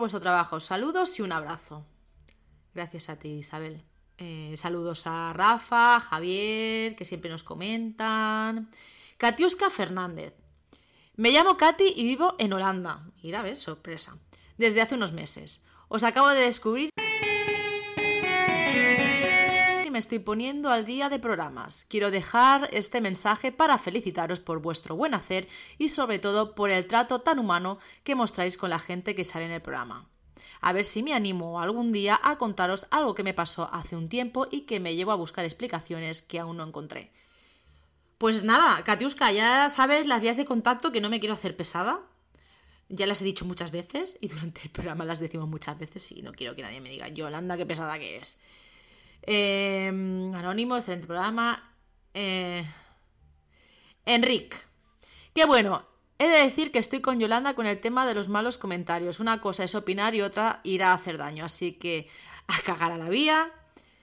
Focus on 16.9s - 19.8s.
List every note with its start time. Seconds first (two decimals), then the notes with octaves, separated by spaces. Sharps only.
16.98 A4
17.23 G#4
17.48 G#4
17.98 G#4
18.23 F#4
18.49 E4
18.66 C#4
18.74 B3
18.99 C#4
19.24 F#4
19.49 F#4